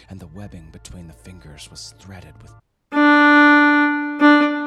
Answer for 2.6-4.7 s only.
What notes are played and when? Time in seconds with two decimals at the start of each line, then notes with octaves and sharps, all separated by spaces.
2.94 D4
4.21 D4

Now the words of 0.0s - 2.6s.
and the webbing between the fingers was threaded with